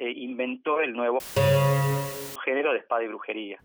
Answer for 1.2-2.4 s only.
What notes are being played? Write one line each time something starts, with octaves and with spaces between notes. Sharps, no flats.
C#3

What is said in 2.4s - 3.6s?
género de espada y brujería.